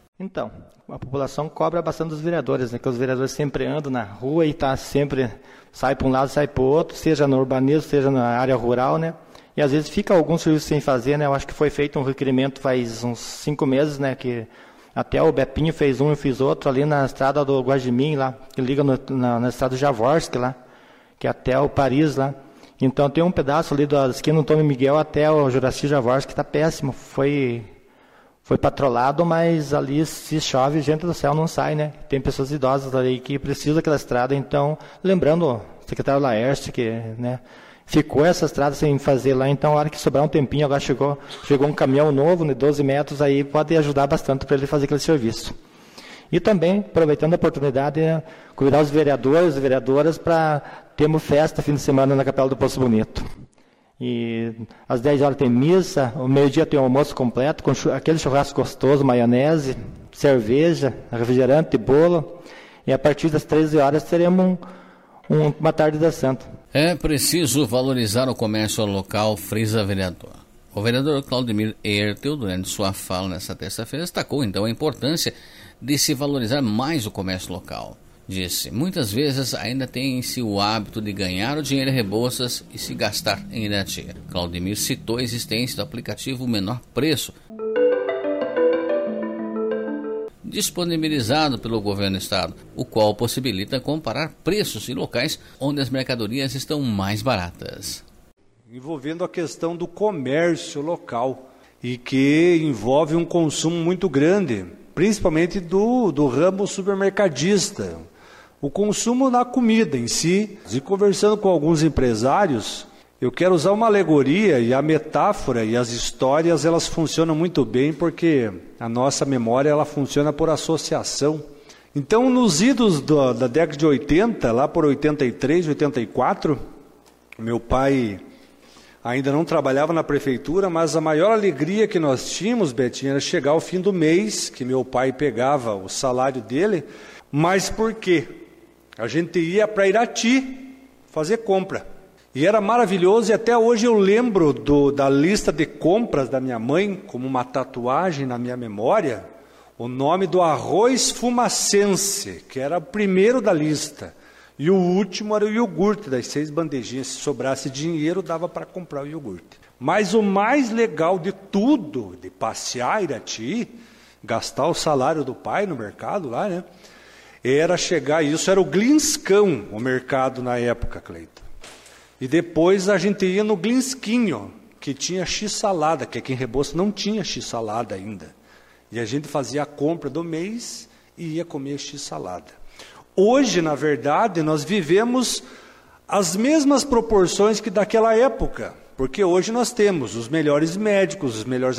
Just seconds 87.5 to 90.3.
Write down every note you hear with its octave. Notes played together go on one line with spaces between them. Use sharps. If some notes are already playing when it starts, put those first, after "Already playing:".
Already playing: A3
A4
D4 B4
G4 C5
G4 E5
D4 D5
B3 C5
E4 B4
B3 C5
G4 D5
A3
E4
A3
A4
A3 C5
D4
A4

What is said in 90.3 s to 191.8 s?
disponibilizado pelo governo do estado, o qual possibilita comparar preços em locais onde as mercadorias estão mais baratas. Envolvendo a questão do comércio local e que envolve um consumo muito grande, principalmente do, do ramo supermercadista o consumo na comida em si. E conversando com alguns empresários, eu quero usar uma alegoria e a metáfora e as histórias elas funcionam muito bem porque a nossa memória ela funciona por associação. Então, nos idos do, da década de 80, lá por 83, 84, meu pai ainda não trabalhava na prefeitura, mas a maior alegria que nós tínhamos, Betinho, era chegar ao fim do mês, que meu pai pegava o salário dele, mas por quê? A gente ia para Irati fazer compra. E era maravilhoso, e até hoje eu lembro do, da lista de compras da minha mãe, como uma tatuagem na minha memória, o nome do arroz fumacense, que era o primeiro da lista. E o último era o iogurte, das seis bandejinhas. Se sobrasse dinheiro, dava para comprar o iogurte. Mas o mais legal de tudo, de passear Irati, gastar o salário do pai no mercado lá, né? Era chegar, isso era o Glinscão, o mercado na época, Cleiton. E depois a gente ia no Glinsquinho, que tinha x-salada, que aqui em Rebouças não tinha x-salada ainda. E a gente fazia a compra do mês e ia comer x-salada. Hoje, na verdade, nós vivemos as mesmas proporções que daquela época, porque hoje nós temos os melhores médicos, os melhores